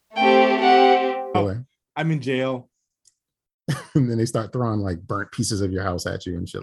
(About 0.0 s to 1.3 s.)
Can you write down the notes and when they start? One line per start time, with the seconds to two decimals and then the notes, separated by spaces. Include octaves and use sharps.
0.18 A3 C4 G4 G5
0.61 C4 G4 F#5